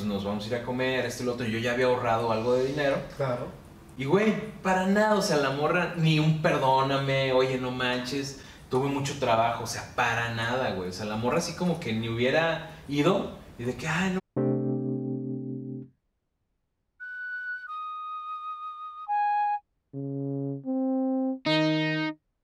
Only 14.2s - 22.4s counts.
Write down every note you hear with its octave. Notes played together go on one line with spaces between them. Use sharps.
C3 A3 C4 D4 G4
F#6
D#6
G#5
C#3
C4
D#3 D#4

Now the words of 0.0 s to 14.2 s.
nos vamos a ir a comer, esto y lo otro. Y yo ya había ahorrado algo de dinero. Claro. Y güey, para nada, o sea, la morra ni un perdóname, oye, no manches, tuve mucho trabajo, o sea, para nada, güey. O sea, la morra así como que ni hubiera ido y de que, ay, no